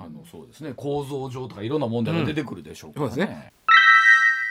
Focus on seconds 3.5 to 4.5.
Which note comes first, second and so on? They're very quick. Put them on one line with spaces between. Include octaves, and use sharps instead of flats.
E6 A#6 B6 G6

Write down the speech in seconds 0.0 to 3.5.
あのそうですね。構造上とかいろんな問題が出てくるでしょうかそうらですね。